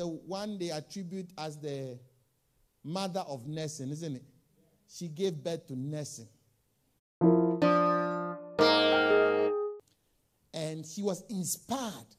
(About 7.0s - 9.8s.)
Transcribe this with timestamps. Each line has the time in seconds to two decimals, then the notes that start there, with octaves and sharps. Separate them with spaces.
7.21 F3 E4 A#4
7.62 F3 D4
8.59 G#2 A#3 A#4
8.92 G5 F6
9.10 G#4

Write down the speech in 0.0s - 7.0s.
the one they attribute as the mother of nursing, isn't it? She gave birth to nursing.